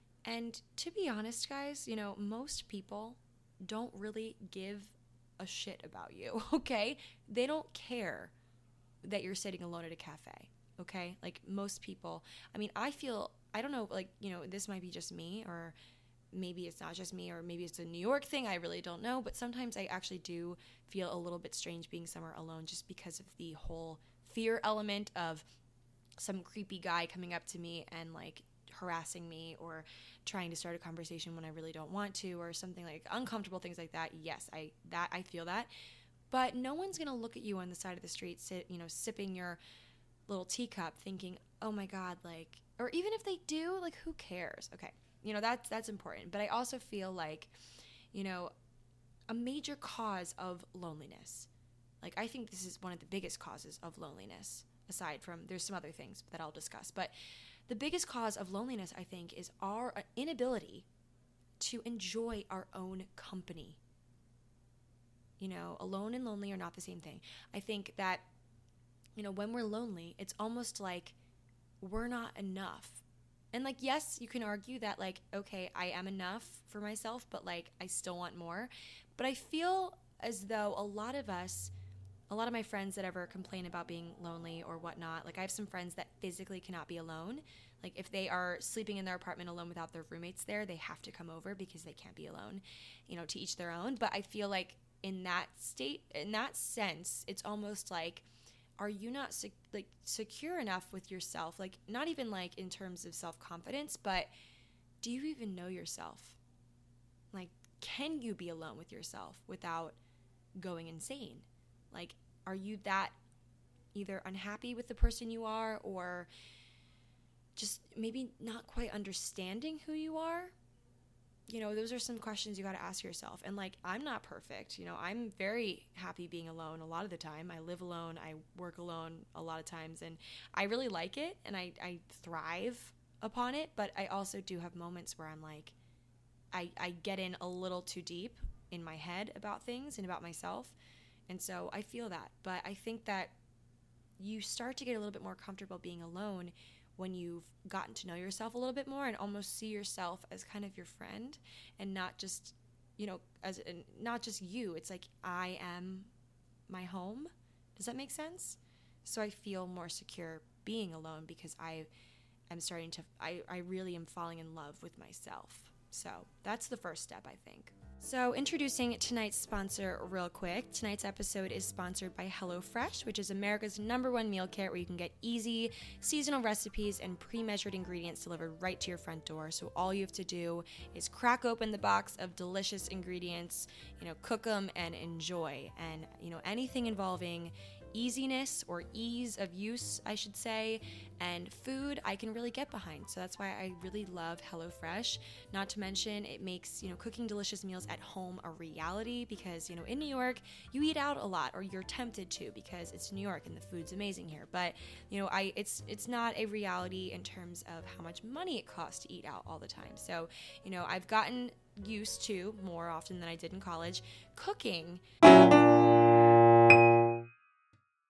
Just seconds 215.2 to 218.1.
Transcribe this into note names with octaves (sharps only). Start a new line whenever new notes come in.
A#2 F#3 C#4 E4
D4
D#7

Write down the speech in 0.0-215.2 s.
And to be honest, guys, you know, most people don't really give a shit about you, okay? They don't care that you're sitting alone at a cafe, okay? Like most people, I mean, I feel, I don't know, like, you know, this might be just me or maybe it's not just me or maybe it's a New York thing. I really don't know. But sometimes I actually do feel a little bit strange being somewhere alone just because of the whole fear element of some creepy guy coming up to me and like harassing me or trying to start a conversation when I really don't want to or something like uncomfortable things like that. Yes, I that I feel that. But no one's going to look at you on the side of the street sit, you know, sipping your little teacup thinking, "Oh my god, like or even if they do, like who cares?" Okay. You know, that's that's important. But I also feel like, you know, a major cause of loneliness. Like I think this is one of the biggest causes of loneliness aside from there's some other things that I'll discuss. But the biggest cause of loneliness, I think, is our uh, inability to enjoy our own company. You know, alone and lonely are not the same thing. I think that, you know, when we're lonely, it's almost like we're not enough. And like, yes, you can argue that, like, okay, I am enough for myself, but like, I still want more. But I feel as though a lot of us, a lot of my friends that ever complain about being lonely or whatnot, like I have some friends that physically cannot be alone. Like if they are sleeping in their apartment alone without their roommates there, they have to come over because they can't be alone. You know, to each their own. But I feel like in that state, in that sense, it's almost like are you not sec- like secure enough with yourself? Like not even like in terms of self-confidence, but do you even know yourself? Like can you be alone with yourself without going insane? Like, are you that either unhappy with the person you are or just maybe not quite understanding who you are? You know, those are some questions you got to ask yourself. And like, I'm not perfect. You know, I'm very happy being alone a lot of the time. I live alone, I work alone a lot of times, and I really like it and I, I thrive upon it. But I also do have moments where I'm like, I, I get in a little too deep in my head about things and about myself. And so I feel that. But I think that you start to get a little bit more comfortable being alone when you've gotten to know yourself a little bit more and almost see yourself as kind of your friend and not just you know as not just you it's like i am my home. Does that make sense? So i feel more secure being alone because i am starting to i, I really am falling in love with myself so that's the first step i think so, introducing tonight's sponsor real quick. Tonight's episode is sponsored by HelloFresh, which is America's number one meal kit where you can get easy, seasonal recipes and pre measured ingredients delivered right to your front door. So, all you have to do is crack open the box of delicious ingredients, you know, cook them and enjoy. And, you know, anything involving easiness or ease of use, I should say, and food I can really get behind. So that's why I really love HelloFresh. Not to mention, it makes, you know, cooking delicious meals at home a reality because, you know, in New York, you eat out a lot or you're tempted to because it's New York and the food's amazing here. But, you know, I it's it's not a reality in terms of how much money it costs to eat out all the time. So, you know, I've gotten used to more often than I did in college cooking